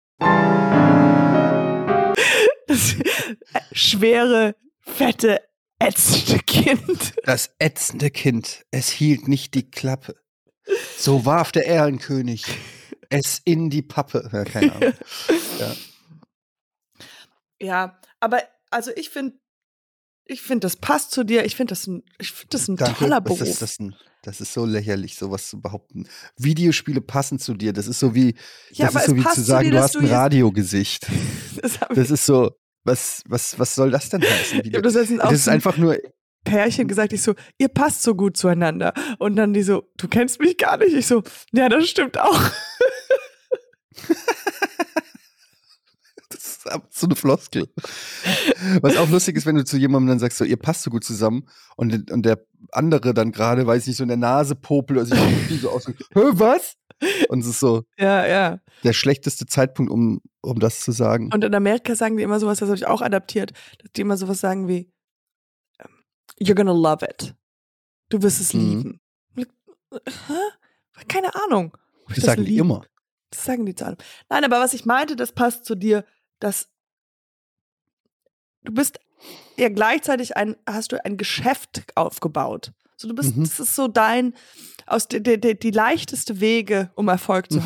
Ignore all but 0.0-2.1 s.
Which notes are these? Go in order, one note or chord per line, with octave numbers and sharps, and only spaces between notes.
C#3 E3 G3 C#4 A5 C6 A6
A2 C3 E3 G#3 D4
F#4 D#5
G#3 F#4 G4 F5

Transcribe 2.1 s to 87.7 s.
Das schwere, fette, ätzende Kind. Das ätzende Kind, es hielt nicht die Klappe. So warf der Erlenkönig es in die Pappe. Ja, keine Ahnung. Ja. Ja, aber also ich finde, ich finde, das passt zu dir. Ich finde das ein, ich finde das ein Danke. toller Beruf. ist das denn? Das ist so lächerlich, sowas zu behaupten. Videospiele passen zu dir. Das ist so wie, Ja, das ist so wie zu zu sagen, dir, du hast du ein Radiogesicht. Das Das ist so, was, was, was soll das denn heißen? habe das auch Das ist ein einfach nur, Pärchen gesagt, ich so, ihr passt so gut zueinander. Und dann die so, du kennst mich gar nicht. Ich so, ja, das stimmt auch. das so eine Floskel. Was auch lustig ist, wenn du zu jemandem dann sagst, so, ihr passt so gut zusammen und, und der andere dann gerade, weiß nicht, so in der Nase popelt oder sich so aus, Hä, was? Und es ist so Ja, ja. der schlechteste Zeitpunkt, um, um das zu sagen. Und in Amerika sagen die immer sowas, das habe ich auch adaptiert, dass die immer sowas sagen wie, ähm, you're gonna love it. Du wirst es Mhm. lieben. Hä? Keine Ahnung. ich Das sagen die lieben- immer. Das sagen die zu allem. Nein, aber was ich meinte, das passt zu dir, dass du bist ja gleichzeitig ein, hast du ein Geschäft aufgebaut. So, du bist, Mhm. das ist so dein, aus die, die, die, die leichteste Wege, um Erfolg zu Mhm.